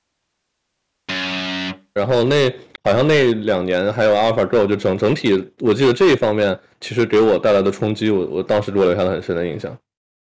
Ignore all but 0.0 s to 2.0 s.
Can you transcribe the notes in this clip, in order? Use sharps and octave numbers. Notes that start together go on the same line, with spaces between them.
F#2